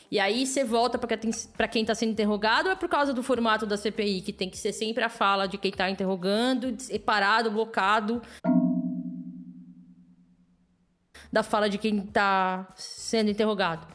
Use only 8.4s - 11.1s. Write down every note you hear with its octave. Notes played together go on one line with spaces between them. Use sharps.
F3 F#3 B3 C4 D4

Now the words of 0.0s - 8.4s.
e aí você volta pra quem, pra quem tá sendo interrogado, ou é por causa do formato da CPI, que tem que ser sempre a fala de quem tá interrogando, separado, blocado